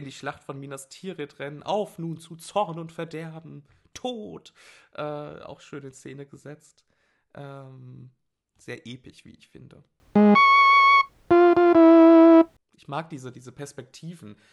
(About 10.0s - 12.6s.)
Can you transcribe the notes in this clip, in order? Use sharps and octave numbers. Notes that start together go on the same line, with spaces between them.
G#3
C#6
F4
F4
E4